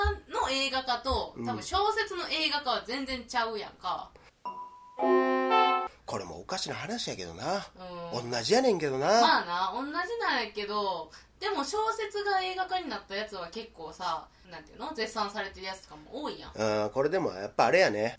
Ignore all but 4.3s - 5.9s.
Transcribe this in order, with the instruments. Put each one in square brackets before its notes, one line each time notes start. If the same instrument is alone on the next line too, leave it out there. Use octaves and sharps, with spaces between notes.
[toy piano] B5
[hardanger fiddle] C4 [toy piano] F#4 E5 G#5
[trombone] A4 [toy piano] F#5 G5 C6